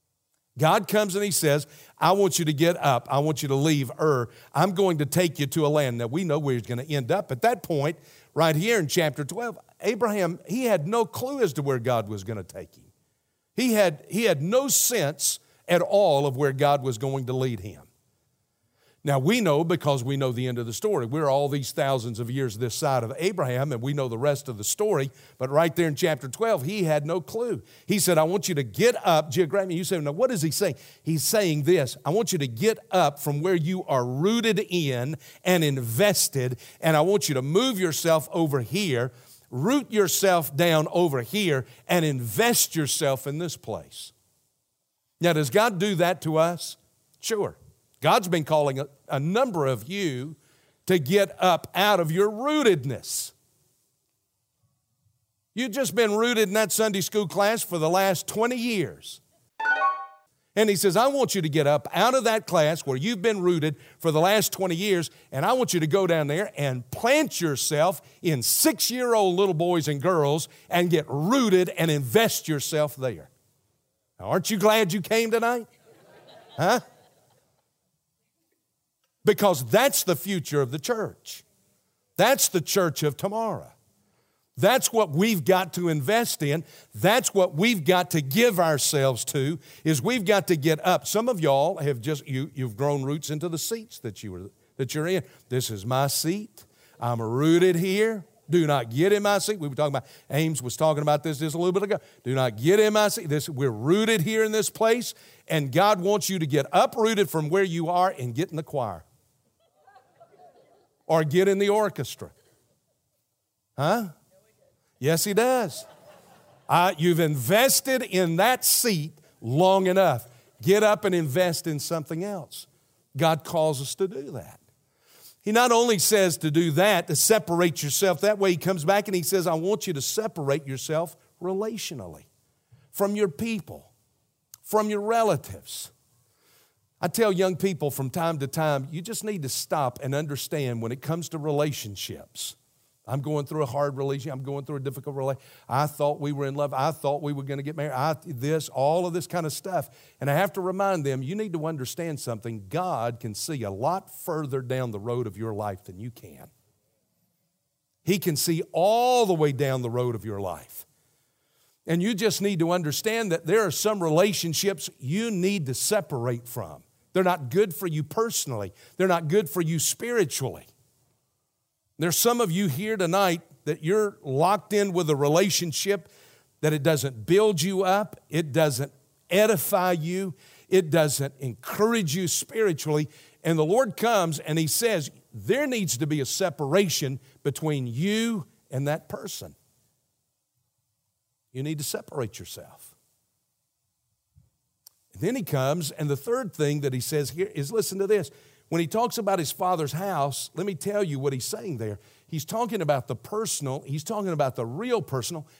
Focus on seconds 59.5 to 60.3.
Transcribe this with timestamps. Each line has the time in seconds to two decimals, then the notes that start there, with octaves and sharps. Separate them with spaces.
59.60 A5
59.65 F#6
59.70 G5
59.76 D#5
59.81 C#6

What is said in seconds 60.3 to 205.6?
And he says, I want you to get up out of that class where you've been rooted for the last 20 years, and I want you to go down there and plant yourself in six year old little boys and girls and get rooted and invest yourself there. Now, aren't you glad you came tonight? Huh? Because that's the future of the church. That's the church of tomorrow. That's what we've got to invest in. That's what we've got to give ourselves to is we've got to get up. Some of y'all have just you you've grown roots into the seats that you were that you're in. This is my seat. I'm rooted here. Do not get in my seat. We were talking about, Ames was talking about this just a little bit ago. Do not get in my seat. This, we're rooted here in this place, and God wants you to get uprooted from where you are and get in the choir or get in the orchestra. Huh? Yes, He does. Uh, you've invested in that seat long enough. Get up and invest in something else. God calls us to do that. He not only says to do that, to separate yourself, that way he comes back and he says, I want you to separate yourself relationally from your people, from your relatives. I tell young people from time to time, you just need to stop and understand when it comes to relationships I'm going through a hard relationship. I'm going through a difficult relationship. I thought we were in love. I thought we were going to get married. I, this, all of this kind of stuff. And I have to remind them you need to understand something. God can see a lot further down the road of your life than you can. He can see all the way down the road of your life. And you just need to understand that there are some relationships you need to separate from. They're not good for you personally, they're not good for you spiritually. There's some of you here tonight that you're locked in with a relationship that it doesn't build you up, it doesn't edify you, it doesn't encourage you spiritually. And the Lord comes and He says, there needs to be a separation between you and that person. You need to separate yourself. And then he comes, and the third thing that he says here is listen to this. When he talks about his father's house, let me tell you what he's saying there. He's talking about the personal, he's talking about the real personal.